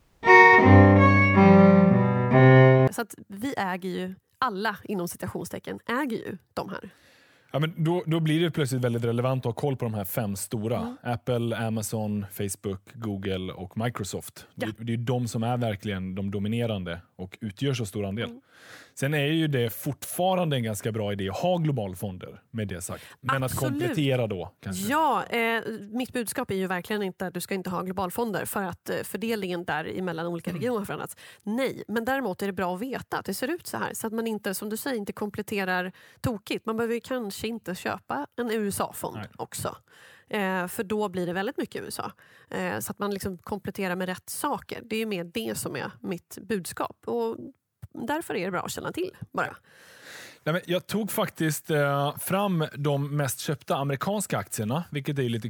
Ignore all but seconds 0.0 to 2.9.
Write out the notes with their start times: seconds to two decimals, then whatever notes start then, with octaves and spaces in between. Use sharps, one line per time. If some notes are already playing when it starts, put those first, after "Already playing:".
0.24 F#4 A#4
0.61 G2 C4
0.99 C#5
1.34 F3 G3
1.90 B2
2.31 C3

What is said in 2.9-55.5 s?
Så vi äger ju, alla inom citationstecken äger ju de här. Ja, men då, då blir det plötsligt väldigt relevant att ha koll på de här fem stora. Mm. Apple, Amazon, Facebook, Google och Microsoft. Ja. Det, det är de som är verkligen de dominerande och utgör så stor andel. Mm. Sen är ju det fortfarande en ganska bra idé att ha globalfonder med det sagt. Men Absolut. att komplettera då kanske. Ja, eh, mitt budskap är ju verkligen inte att du ska inte ha globalfonder för att eh, fördelningen där mellan olika Mm. regioner har förändrats. Nej, men däremot är det bra att veta att det ser ut så här så att man inte, som du säger, inte kompletterar tokigt. Man behöver ju kanske inte köpa en USA-fond också. Eh, för då blir det väldigt mycket USA. Eh, så att man liksom kompletterar med rätt saker. Det är mer det som är mitt budskap. Och därför är det bra att känna till bara. Nej, men jag tog faktiskt eh, fram de mest köpta amerikanska aktierna, vilket är lite